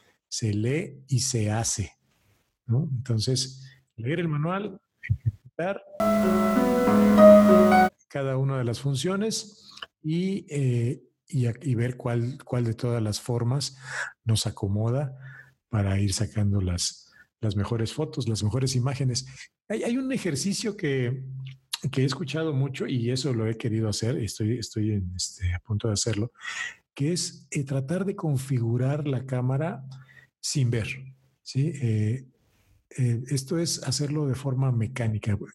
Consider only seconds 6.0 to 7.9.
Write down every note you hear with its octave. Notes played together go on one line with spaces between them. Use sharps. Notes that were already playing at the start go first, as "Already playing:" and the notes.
Already playing: G#2 E5
F#3
B3
G#2
G#2 D#5
F#3
F#5